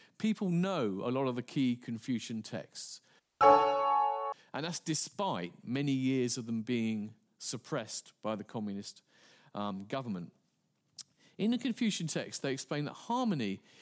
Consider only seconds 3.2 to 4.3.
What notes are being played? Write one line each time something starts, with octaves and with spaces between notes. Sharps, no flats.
A4 C#5 F#5 G#5 E6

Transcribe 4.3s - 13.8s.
And that's despite many years of them being suppressed by the communist um, government. In the Confucian text, they explain that harmony